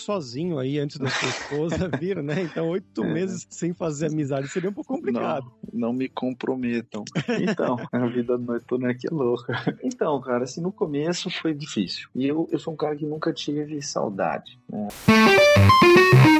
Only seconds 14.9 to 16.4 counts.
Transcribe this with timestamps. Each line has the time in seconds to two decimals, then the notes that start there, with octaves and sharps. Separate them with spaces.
15.08 A3
15.27 G4
15.38 D5
15.56 G2
15.69 C6
15.83 F4
15.97 F#4
16.13 C2
16.25 D#4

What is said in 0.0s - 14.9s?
sozinho aí antes da sua esposa vir, né? Então, oito é. meses sem fazer amizade seria um pouco complicado. Não, não me comprometam. Então, a vida noturna aqui é louca. Então, cara, assim, no começo foi difícil. E eu, eu sou um cara que nunca tive saudade, né?